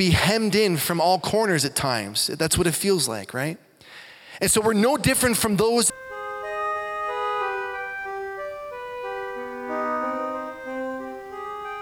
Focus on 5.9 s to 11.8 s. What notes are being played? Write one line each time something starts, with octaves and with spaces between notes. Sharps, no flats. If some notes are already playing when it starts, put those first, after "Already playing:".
Already playing: C5
G#4
D#5
G#4
B4
G4
G5
G4
D5
B4
G4
B3
D#4
C4
C5
C4
G4
G#4
G5